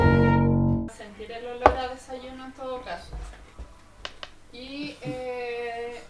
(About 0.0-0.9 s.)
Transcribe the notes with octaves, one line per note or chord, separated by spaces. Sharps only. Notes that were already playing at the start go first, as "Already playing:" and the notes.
Already playing: F#1 A#4